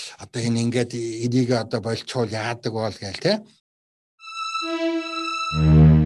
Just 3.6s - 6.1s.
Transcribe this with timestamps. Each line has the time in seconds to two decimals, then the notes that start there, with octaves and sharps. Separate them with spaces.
4.18 E6
4.60 E4
4.93 E6
5.50 D#2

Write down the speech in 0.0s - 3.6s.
одоо энэ ингээд энийг одоо болчихвол яадаг бол гээл те.